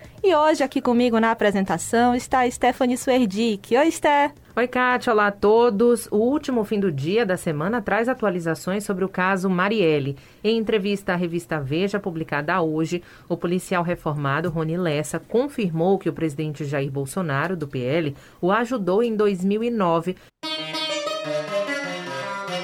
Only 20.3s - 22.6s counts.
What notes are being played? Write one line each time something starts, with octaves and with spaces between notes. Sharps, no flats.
D#4
D#3
D#4
D5
D#5
D3
G3
C#4
F3
C3
G3
F3